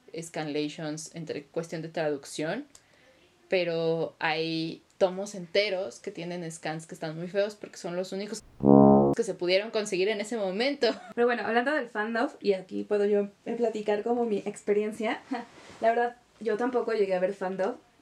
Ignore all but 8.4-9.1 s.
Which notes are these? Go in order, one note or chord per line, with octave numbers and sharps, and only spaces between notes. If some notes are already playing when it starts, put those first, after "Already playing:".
C#2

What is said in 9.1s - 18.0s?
que se pudieron conseguir en ese momento. Pero bueno, hablando del fandom, y aquí puedo yo platicar como mi experiencia, la verdad yo tampoco llegué a ver fandom,